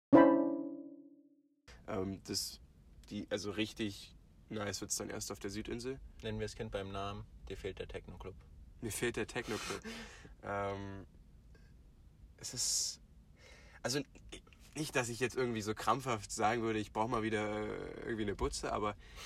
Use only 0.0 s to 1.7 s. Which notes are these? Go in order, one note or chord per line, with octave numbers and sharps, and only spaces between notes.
C#4 D4 E4 C5 A5 B5